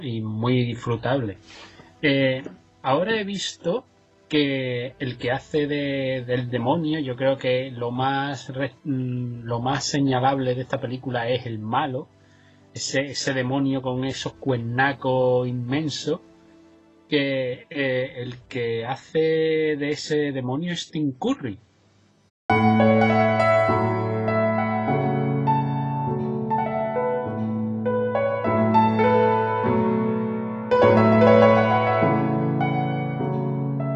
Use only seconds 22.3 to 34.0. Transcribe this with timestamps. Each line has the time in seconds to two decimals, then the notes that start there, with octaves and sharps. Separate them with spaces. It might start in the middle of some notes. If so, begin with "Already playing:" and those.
22.50 A2 A3 F#5
22.80 C#5
23.01 F#5
23.10 E5
23.40 E5
23.68 A2 F#3 A3
24.28 E5
24.58 F#5
24.88 C#3 F#3 A3 F#5
25.47 A5
26.06 B2 F#3 A3
26.50 A5
26.58 F#5
26.66 E5
26.96 B4
27.26 A2 A3
27.86 B4
28.15 C#5
28.44 A2 F#3 A3 E5
28.74 A5
28.99 A4
29.04 B4
29.63 B2 F#3 A3
30.71 B4
30.82 A2 F#3 A3 C#5
30.97 E5
31.12 E5
31.21 B4
31.27 C#5
31.42 C#5
31.57 F#5
31.71 F#5
31.87 E5
32.01 C#3 E3 A3
32.61 F#5
33.20 C#3 F#3 A3
33.80 E5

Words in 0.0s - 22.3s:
muy disfrutable. Eh, ahora he visto que el que hace de, del demonio, yo creo que lo más mm, lo más señalable de esta película es el malo, ese, ese demonio con esos cuernacos inmensos, que eh, el que hace de ese demonio es Tim Curry